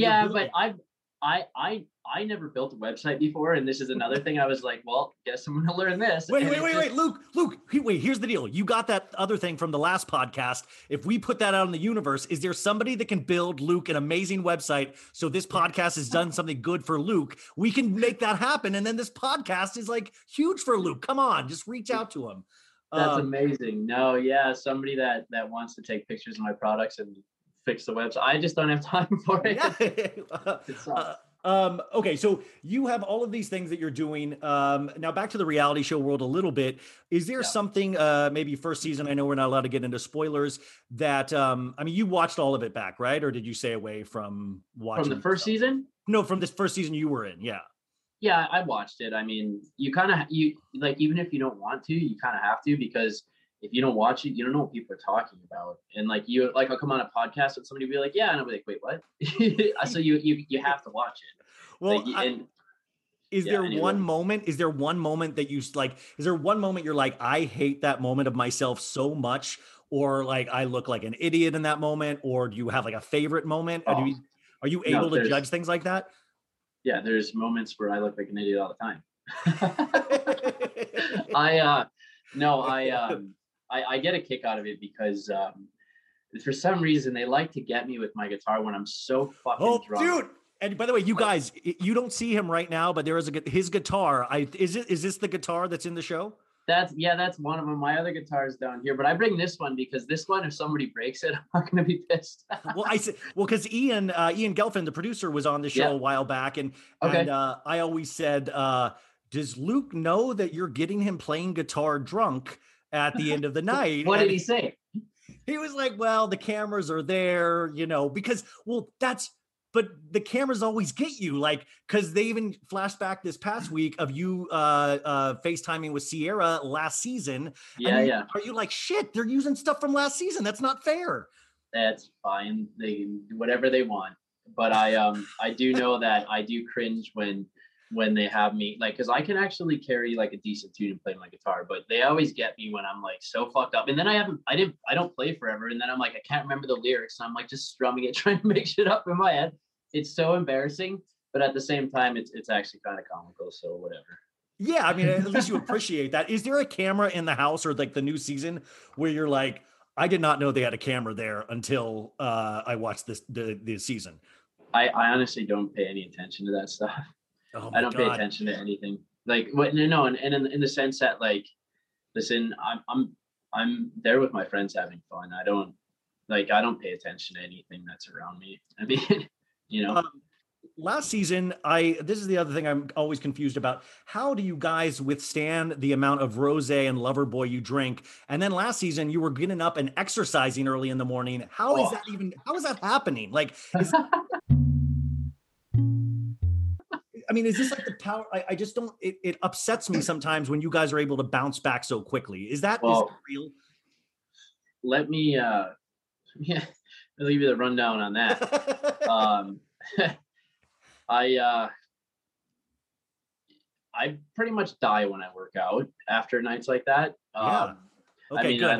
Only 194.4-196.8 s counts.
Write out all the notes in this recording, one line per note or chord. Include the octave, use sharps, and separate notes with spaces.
D#2 C#3 A#3 B3
A#2 C#4
F2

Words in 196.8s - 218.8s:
I mean, is this like the power? I, I just don't. It, it upsets me sometimes when you guys are able to bounce back so quickly. Is that is Well, that real? let me uh, yeah, I'll give you the rundown on that. um i uh i pretty much die when i work out after nights like that Yeah. um okay, mean, good.